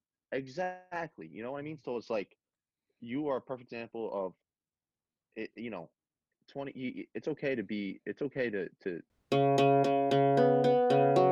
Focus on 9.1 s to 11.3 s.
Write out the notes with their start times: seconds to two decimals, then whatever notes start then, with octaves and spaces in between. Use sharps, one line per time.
9.32 C#3
9.58 C#3
9.84 C#3
10.11 C#3
10.37 B3
10.64 B3
10.90 C#3
11.16 F#3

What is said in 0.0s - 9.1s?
exactly, you know what I mean? So it's like you are a perfect example of it, you know, 20 it's okay to be it's okay to to